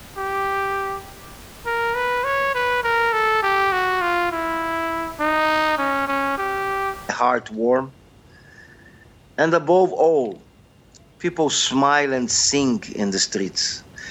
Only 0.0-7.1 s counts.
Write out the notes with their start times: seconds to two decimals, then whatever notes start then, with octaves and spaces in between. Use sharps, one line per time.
0.18 G4
1.66 A#4
1.96 B4
2.24 C#5
2.54 B4
2.83 A#4
3.12 A4
3.43 G4
3.72 F#4
4.01 F4
4.32 E4
5.20 D#4
5.78 C#4
6.07 C#4
6.38 G4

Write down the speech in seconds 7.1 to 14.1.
heart warm. And above all, people smile and sing in the streets.